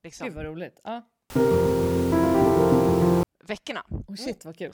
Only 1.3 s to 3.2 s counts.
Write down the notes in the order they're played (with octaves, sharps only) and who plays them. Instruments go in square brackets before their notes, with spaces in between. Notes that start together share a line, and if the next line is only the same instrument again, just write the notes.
[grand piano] C3 A#4
F2
F2
F2
F2
F2 E4
F2 F4
G4
C3 A4
F3 A#4
C3
F2
F3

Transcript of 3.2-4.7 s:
veckorna. Oh shit, vad kul.